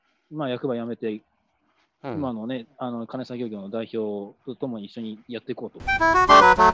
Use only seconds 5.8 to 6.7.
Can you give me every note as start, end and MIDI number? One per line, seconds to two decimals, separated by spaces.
5.88 5.96 79
6.00 6.13 64
6.14 6.24 66
6.29 6.40 57
6.29 6.40 62
6.29 6.40 67
6.29 6.40 84
6.41 6.52 54
6.41 6.52 71
6.57 6.69 54
6.57 6.69 57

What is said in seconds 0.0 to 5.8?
まあ、役場辞めて、うん。今のね、あの金作業業の代表とともに一緒にやっていこうと。